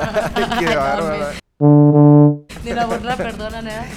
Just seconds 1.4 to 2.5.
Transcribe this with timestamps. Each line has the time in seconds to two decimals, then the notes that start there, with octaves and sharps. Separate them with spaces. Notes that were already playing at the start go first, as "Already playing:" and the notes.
1.61 D3
1.93 D3